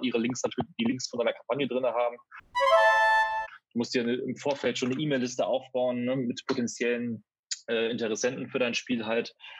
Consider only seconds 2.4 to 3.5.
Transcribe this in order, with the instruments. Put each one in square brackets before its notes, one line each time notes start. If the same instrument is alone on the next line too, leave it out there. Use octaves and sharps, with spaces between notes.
[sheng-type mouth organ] B5
C#5
C6
E5
A5